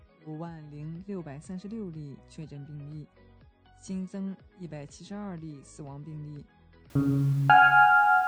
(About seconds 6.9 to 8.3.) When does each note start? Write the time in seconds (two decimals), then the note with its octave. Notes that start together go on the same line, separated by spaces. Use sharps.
6.95 C#3
7.50 F#5 G#5 F6